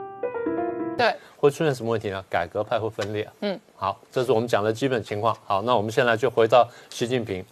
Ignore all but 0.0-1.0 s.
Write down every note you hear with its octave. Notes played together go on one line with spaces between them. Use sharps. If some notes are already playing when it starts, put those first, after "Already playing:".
Already playing: G4
B4
A#4
E4
F4
F4
E4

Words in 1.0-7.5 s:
对，会出现什么问题呢？改革派会分裂。嗯，好，这是我们讲的基本情况。好，那我们现在就回到习近平。